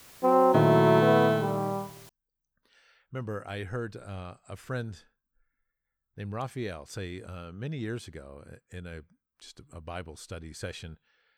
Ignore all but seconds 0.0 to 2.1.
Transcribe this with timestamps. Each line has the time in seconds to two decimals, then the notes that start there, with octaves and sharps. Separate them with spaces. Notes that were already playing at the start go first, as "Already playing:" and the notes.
0.23 F#3 C4
0.54 A#2 D#3 A3 E4
1.02 B3
1.40 G3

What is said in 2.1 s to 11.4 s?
Remember, I heard uh, a friend named Raphael say uh, many years ago in a just a Bible study session